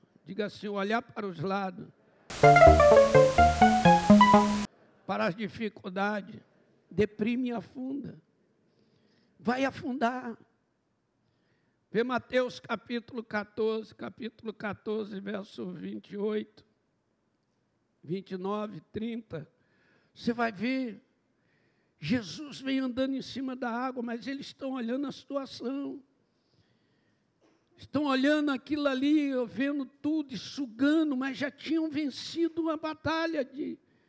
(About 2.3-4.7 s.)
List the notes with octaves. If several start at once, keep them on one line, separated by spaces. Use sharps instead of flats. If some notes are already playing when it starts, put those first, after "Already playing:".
D3 F5
F5
E5
D#2
D5
A3
C#5
D3 C5
D#2 F5
A3 F#5
F3 G#5
G#3
B5
G#3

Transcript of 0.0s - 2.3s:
diga assim: olhar para os lados,